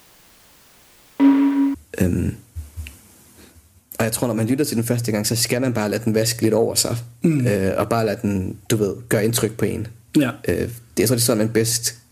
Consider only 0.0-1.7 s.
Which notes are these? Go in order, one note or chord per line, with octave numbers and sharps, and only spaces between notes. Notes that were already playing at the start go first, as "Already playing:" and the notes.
C#4